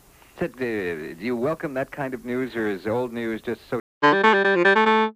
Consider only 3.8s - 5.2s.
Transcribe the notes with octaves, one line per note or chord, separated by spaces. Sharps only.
D3
G3
A3
G3
G3
F3
G3
A3
A3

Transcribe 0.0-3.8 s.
Ted, uh, do you welcome that kind of news, or is old news just so